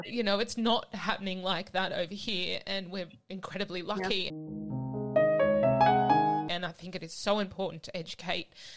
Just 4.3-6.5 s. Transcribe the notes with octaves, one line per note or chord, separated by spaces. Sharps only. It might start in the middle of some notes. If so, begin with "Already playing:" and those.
Already playing: D#3
C#2
C3
G#3
D#3 D#5
C#2 C#5
C3 E5
G#5
G#3 F#5
D#3 G#5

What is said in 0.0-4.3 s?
you know it's not happening like that over here, and we're incredibly lucky.